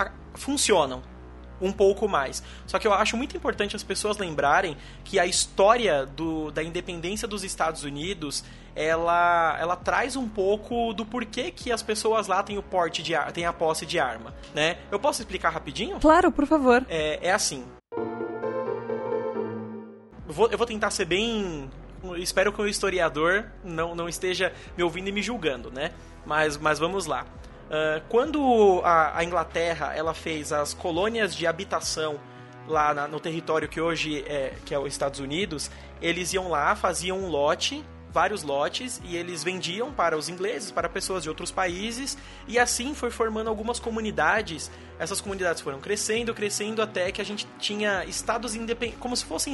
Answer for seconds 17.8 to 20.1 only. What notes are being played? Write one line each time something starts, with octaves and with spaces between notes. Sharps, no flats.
A#4
A#2 F4 A4
A#2 F4 A4
A#2 A4 C5
A#2 G4 A#4
A#2 A4 C5
A#4
A#2 A4 C5
A2 G4 A#4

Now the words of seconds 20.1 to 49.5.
eu vou, eu vou tentar ser bem. Espero que o historiador não, não esteja me ouvindo e me julgando, né? Mas, mas vamos lá. Ah, quando a, a Inglaterra ela fez as colônias de habitação lá na- no território que hoje é, que é os Estados Unidos, eles iam lá, faziam um lote, vários lotes, e eles vendiam para os ingleses, para pessoas de outros países, e assim foi formando algumas comunidades. Essas comunidades foram crescendo, crescendo, até que a gente tinha estados independentes, como se fossem